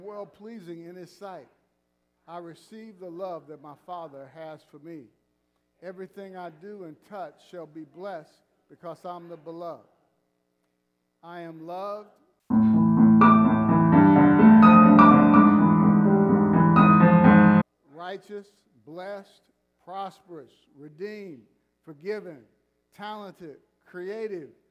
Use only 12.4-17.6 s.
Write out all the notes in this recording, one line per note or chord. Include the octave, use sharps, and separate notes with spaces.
A2
E3
A2
A3 D6
A2
E3
G2
D3
A3
F3 D#6
G2
D6
D3
G#2 D6
E3
G#2
G3
G#2
E3
G#2 D#6
F3
G#2